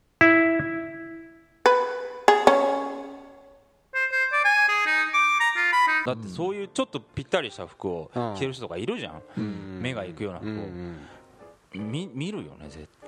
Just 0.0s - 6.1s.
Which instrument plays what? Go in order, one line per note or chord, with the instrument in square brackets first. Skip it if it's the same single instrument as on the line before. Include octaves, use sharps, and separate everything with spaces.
[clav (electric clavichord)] E4
[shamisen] B4
G#4
C#4
[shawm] C5
C5
D5
G#5
G#4
D#4
D6
A#5
F4
B5
D#4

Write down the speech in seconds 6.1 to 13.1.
だってそういうちょっとぴったりした服をうん。着てる人とかいるじゃん、うん。目が行くような服を、うんみ見るよね絶